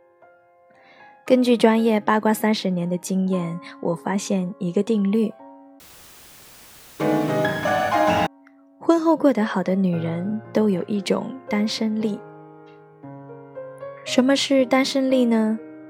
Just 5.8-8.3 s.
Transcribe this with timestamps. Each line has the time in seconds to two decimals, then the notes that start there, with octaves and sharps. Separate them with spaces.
6.99 D3 D#3 G#3 A3 B3 D4
7.28 C3 G#3 D#5
7.44 F#2 G#6
7.63 A1 D5 F#5
7.91 D#4 D#5 F5 G5 G#5 C6
8.07 A1 F2 G#2 G#5 E7 F7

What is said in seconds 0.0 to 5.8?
根据专业八卦三十年的经验，我发现一个定律：